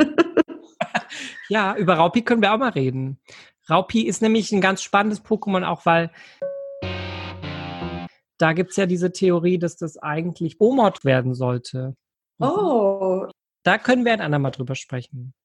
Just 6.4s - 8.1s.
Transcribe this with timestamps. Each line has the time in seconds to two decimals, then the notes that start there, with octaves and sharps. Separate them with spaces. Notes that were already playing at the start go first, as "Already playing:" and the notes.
6.42 C#5
6.83 F#2 F3 D#4
7.43 F2 D3
7.81 E2 E3 F3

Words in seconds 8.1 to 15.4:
da gibt es ja diese Theorie, dass das eigentlich Omod werden sollte. Oh. Da können wir ein andermal drüber sprechen.